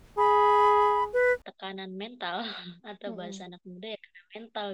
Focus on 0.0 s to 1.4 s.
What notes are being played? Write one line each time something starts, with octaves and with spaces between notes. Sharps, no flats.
G#4 B5
B4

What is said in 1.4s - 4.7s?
tekanan mental atau bahasa hmm. anak muda ya mental